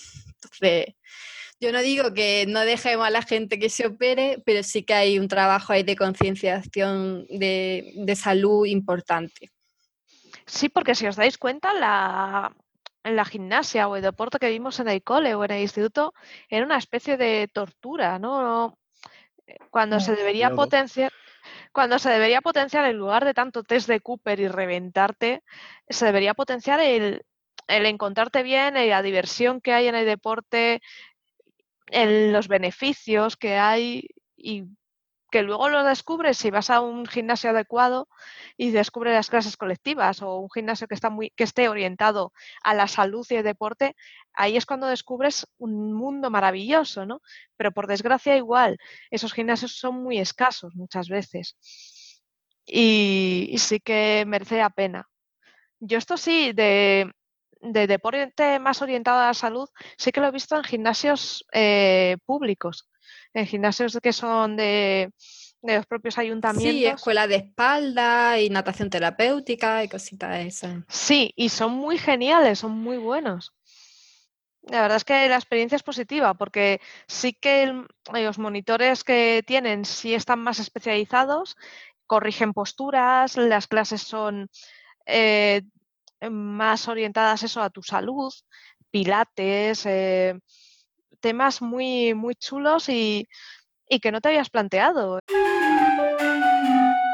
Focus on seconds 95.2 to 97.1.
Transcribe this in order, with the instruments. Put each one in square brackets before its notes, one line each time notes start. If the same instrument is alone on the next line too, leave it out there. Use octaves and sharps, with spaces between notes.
[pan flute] G4
[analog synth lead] G#5
[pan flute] F4
[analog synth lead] G#5
[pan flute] D#4
[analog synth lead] G#5
[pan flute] D4 [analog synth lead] G5
[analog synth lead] D5
[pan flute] D4 [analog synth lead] F#5
[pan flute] C#4 [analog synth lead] F#5
[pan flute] C4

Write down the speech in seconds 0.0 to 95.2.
Entonces, yo no digo que no dejemos a la gente que se opere, pero sí que hay un trabajo ahí de concienciación de, de salud importante. Sí, porque si os dais cuenta, la, en la gimnasia o el deporte que vimos en el cole o en el instituto era una especie de tortura, ¿no? Cuando se debería Claro. potenciar, cuando se debería potenciar en lugar de tanto test de Cooper y reventarte, se debería potenciar el, el encontrarte bien, la diversión que hay en el deporte, el- los beneficios que hay y que luego lo descubres si vas a un gimnasio adecuado y descubres las clases colectivas o un gimnasio que está muy que esté orientado a la salud y el deporte, ahí es cuando descubres un mundo maravilloso, ¿no? Pero por desgracia igual, esos gimnasios son muy escasos muchas veces. Y, sí que merece la pena. Yo esto sí, de, de deporte más orientado a la salud, sí que lo he visto en gimnasios eh, públicos, en gimnasios que son de, de los propios Sí, ayuntamientos. escuela de espalda y natación terapéutica y cositas de esas. Sí, y son muy geniales, son muy buenos. La verdad es que la experiencia es positiva porque sí que el- los monitores que tienen sí están más especializados, corrigen posturas, las clases son eh, más orientadas eso a tu salud, pilates, eh, temas muy, muy chulos y, y que no te habías planteado.